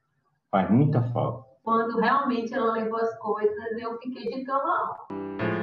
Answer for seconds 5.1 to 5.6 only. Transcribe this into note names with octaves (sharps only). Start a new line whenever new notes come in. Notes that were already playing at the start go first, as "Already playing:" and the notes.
Already playing: G2 E3 G3
A2 F3 G#3